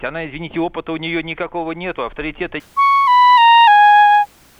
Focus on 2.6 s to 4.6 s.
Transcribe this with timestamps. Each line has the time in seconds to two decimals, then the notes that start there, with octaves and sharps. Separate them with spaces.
2.77 C#6
3.07 B5
3.37 A#5
3.67 G#5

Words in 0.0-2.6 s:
Она, извините, опыта у нее никакого нету, авторитета